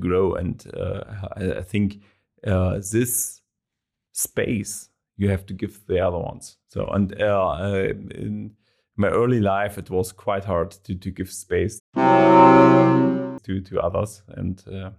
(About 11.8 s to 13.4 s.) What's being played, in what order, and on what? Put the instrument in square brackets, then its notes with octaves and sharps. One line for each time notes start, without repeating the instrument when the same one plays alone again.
[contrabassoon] C2 [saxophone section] C3 [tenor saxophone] F#3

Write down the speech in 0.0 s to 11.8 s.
grow. And uh, I, I think uh, this space you have to give the other ones. So and uh, uh, in my early life it was quite hard to, to give space